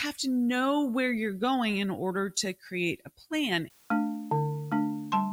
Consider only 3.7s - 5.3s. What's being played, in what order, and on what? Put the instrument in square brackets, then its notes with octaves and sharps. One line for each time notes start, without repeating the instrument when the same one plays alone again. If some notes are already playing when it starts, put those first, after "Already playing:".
[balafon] A3 D4
D3
A3 D4
G3 A5 C6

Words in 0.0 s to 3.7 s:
have to know where you're going in order to create a plan.